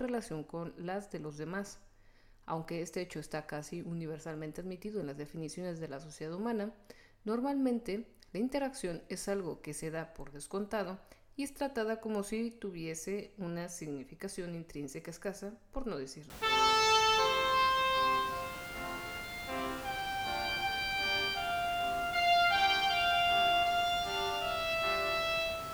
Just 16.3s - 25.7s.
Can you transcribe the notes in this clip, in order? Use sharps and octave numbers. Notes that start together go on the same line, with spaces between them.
G3 C4 G4 A4
A3 E4 G4 C5
C4 G4
F5
A3 C4 F4
C4 E4 G4
G5
A3 D4 F4
G5
G3 A#3 D4 G4
F5
C4 E4 G4
F5
A3 E4 G4 G5
F5
A3 E4 G4
F5
G3 D4 G4
E5
G3 D4 F4